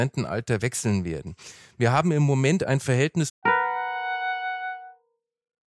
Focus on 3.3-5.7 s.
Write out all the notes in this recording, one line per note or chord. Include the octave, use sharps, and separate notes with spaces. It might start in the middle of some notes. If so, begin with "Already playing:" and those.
A#4 B4 F#5